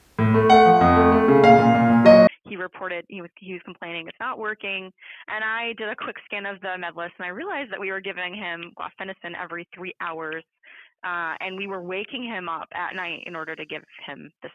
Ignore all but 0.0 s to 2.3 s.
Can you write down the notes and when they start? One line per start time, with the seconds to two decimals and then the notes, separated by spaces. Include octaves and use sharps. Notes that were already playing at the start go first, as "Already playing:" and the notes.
0.19 A2
0.34 A3
0.50 A3 F#5
0.66 F3
0.81 F2
0.96 A3
1.12 A3
1.28 C#3
1.43 A#2 F5
1.59 A#2
1.74 A#2
1.90 A#2
2.05 F#3 D#5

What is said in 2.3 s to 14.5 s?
he reported he was he was complaining it's not working. And I did a quick scan of the med list, and I realized that we were giving him guaifenesin every three hours, uh, and we were waking him up at night in order to give him this